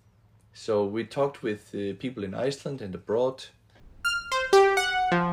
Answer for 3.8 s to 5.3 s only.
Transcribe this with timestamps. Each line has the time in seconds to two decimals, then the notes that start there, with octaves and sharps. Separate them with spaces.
4.05 F6
4.32 C5
4.53 G4
4.77 F#5
5.12 F3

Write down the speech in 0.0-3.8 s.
So we talked with uh, people in Iceland and abroad,